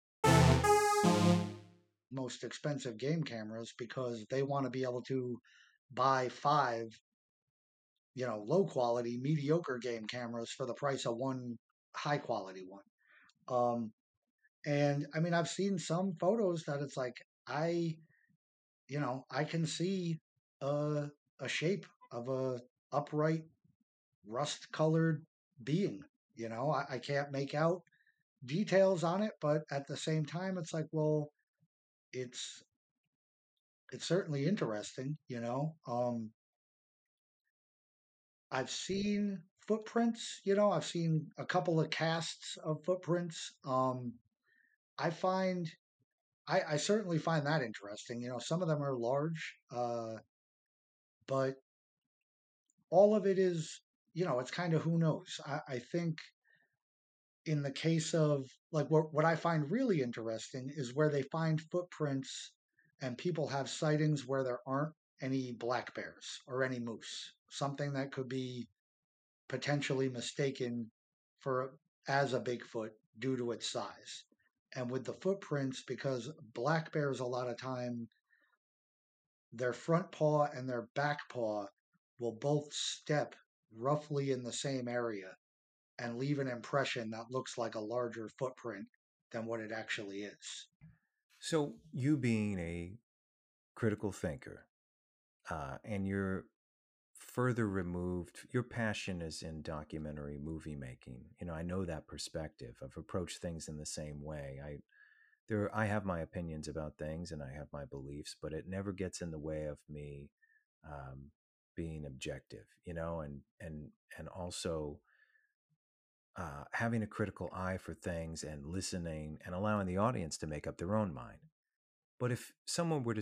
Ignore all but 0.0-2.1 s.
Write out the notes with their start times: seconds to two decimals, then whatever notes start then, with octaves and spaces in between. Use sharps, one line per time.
0.24 E2 C3 E3 A4
0.64 G#4
1.03 G#2 F3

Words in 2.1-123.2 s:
most expensive game cameras because they want to be able to buy five you know low quality mediocre game cameras for the price of one high quality one. Um and i mean i've seen some photos that it's like i you know i can see a a shape of a upright rust colored being. You know, I, I can't make out details on it, but at the same time, it's like, well, it's it's certainly interesting. You know, um, I've seen footprints. You know, I've seen a couple of casts of footprints. Um, I find I, I, certainly find that interesting. You know, some of them are large, uh, but all of it is you know, it's kind of who knows. I, I think in the case of like what what I find really interesting is where they find footprints and people have sightings where there aren't any black bears or any moose, something that could be potentially mistaken for as a Bigfoot due to its size. And with the footprints, because black bears a lot of time, their front paw and their back paw will both step roughly in the same area and leave an impression that looks like a larger footprint than what it actually is. So, you being a critical thinker, uh, and you're further removed, your passion is in documentary movie making. You know, I know that perspective. I've approached things in the same way. I there, I have my opinions about things and I have my beliefs, but it never gets in the way of me um, being objective, you know, and and and also uh, having a critical eye for things and listening and allowing the audience to make up their own mind. But if someone were to